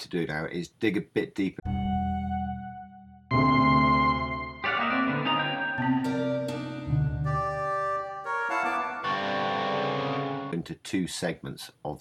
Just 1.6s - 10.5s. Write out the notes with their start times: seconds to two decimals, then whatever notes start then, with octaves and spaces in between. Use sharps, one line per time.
1.65 E2 B2 G3 D4 F#5
3.31 D2 C3 C6
4.64 G4 C#5 D5 F5 F#5
4.78 A#3 D#5 E5
4.90 C4 D5
5.07 D3 B3
5.25 C#4 D#4 F4 D#5 A#5
5.39 C#5 G5 G6
5.78 C3 B3 C4
6.04 A#4 D5
6.48 D4 D#4
6.87 D2 B2 D3
7.25 G4 D5
8.25 A#4 C#5
8.50 E4 F5 F#5 A5
8.65 B3 A5 D6
9.04 G2 D3 C4 C#6 F#6 A6
9.64 C#3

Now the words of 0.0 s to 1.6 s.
to do now is dig a bit deep